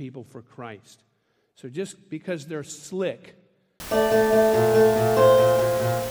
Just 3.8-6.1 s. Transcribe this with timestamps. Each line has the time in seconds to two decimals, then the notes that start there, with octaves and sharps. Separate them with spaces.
3.91 A3 D5
4.12 A3
4.33 A3
4.54 A#2
4.74 A3
4.96 A#2
5.17 A#2 C5
5.38 A#2
5.59 A#2
5.80 A#2